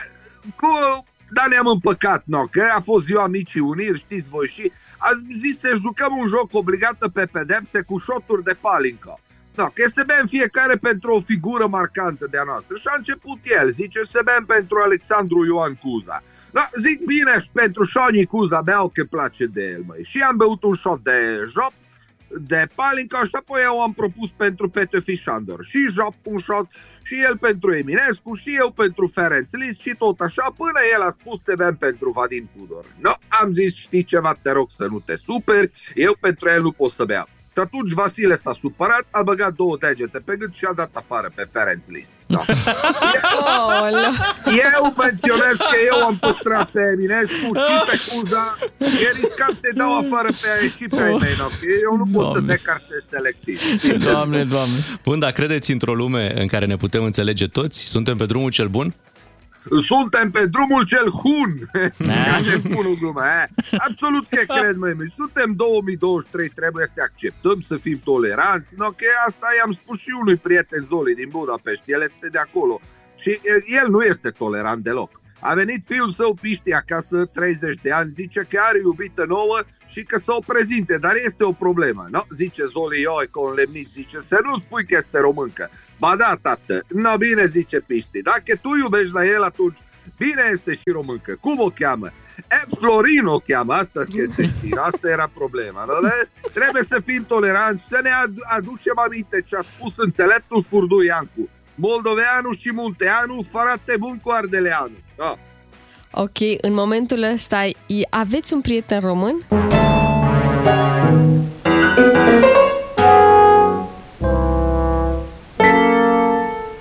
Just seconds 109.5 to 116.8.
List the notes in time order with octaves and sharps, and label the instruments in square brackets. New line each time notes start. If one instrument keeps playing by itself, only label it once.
[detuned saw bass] F2 [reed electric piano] G#3
[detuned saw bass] D#1 [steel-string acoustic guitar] D2 E5 A5
[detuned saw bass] C#3
[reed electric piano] G4 D#5 F#5 [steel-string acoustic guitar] C#5
[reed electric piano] A2 D#3 B3
[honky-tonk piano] E2
F#6
B3
E2
A#3
C5
C#5
[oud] F#2 F#3 B3 [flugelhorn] G#4
[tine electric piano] C2 G#2 C5 [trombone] E3
[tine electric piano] F#3 C#4 [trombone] A#3 [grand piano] A4 B6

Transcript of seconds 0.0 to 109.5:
cu... dar ne-am împăcat, no, că a fost ziua micii uniri, știți voi, și a zis să jucăm un joc obligată pe pedepse cu șoturi de palincă. Da, că să bem fiecare pentru o figură marcantă de-a noastră. Și a început el, zice, să bem pentru Alexandru Ioan Cuza. Da, zic bine, și pentru Șoni Cuza beau că place de el, măi. Și am beut un shot de joc, de palinca și apoi eu am propus pentru Pete Fișandor. Și Jop un shot, și el pentru Eminescu, și eu pentru Ferenc Lis și tot așa, până el a spus te bem pentru Vadim Tudor. No, am zis, știi ceva, te rog să nu te superi, eu pentru el nu pot să beau. Și atunci Vasile s-a supărat, a băgat două degete pe gât și a dat afară pe Ferenc List. Da. eu menționez că eu am păstrat pe Eminescu și pe Cuza. E riscant să dau afară pe și pe ai mei, no? Că eu nu pot să Doamne. decartez selectiv. Doamne, doamne. Bun, dar credeți într-o lume în care ne putem înțelege toți? Suntem pe drumul cel bun? Suntem pe drumul cel hun, ca se spun în glumă. eh? Absolut că cred, măi, măi. Suntem 2023, trebuie să acceptăm, să fim toleranți. No, că asta i-am spus și unui prieten Zoli din Budapest, el este de acolo. Și eh, el nu este tolerant deloc. A venit fiul său Piști acasă, 30 de ani, zice că are iubită nouă și că să o prezinte, dar este o problemă. No, zice Zoli Ioi, cu un lemnit, zice, să nu spui că este româncă. Ba da, tată, no bine, zice Piști, dacă tu iubești la el, atunci bine este și româncă. Cum o cheamă? E, Florin o cheamă, asta este știi, asta era problema. No? De- Trebuie să fim toleranți, să ne adu- aducem aminte ce a spus înțeleptul Furdu Iancu. Moldoveanu și Munteanu, frate bun cu Ardeleanu. Da. Ok, în momentul ăsta i- aveți un prieten român?